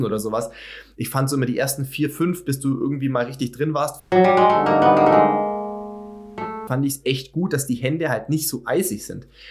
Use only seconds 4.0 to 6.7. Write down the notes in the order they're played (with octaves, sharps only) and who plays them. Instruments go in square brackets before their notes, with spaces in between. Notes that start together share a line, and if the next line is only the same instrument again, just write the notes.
[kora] F#3
G3
G#3
[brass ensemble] D3 G3 C4 D#4 G4 [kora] A3
[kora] A#3
B3
A#3
A3
G#3
A3